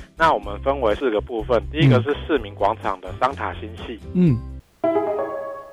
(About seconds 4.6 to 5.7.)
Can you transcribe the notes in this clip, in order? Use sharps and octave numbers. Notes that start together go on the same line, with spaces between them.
E4
G#4
D#5
C#5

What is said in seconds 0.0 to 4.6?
那我们分为四个部分，第一个是市民广场的桑塔星系，嗯。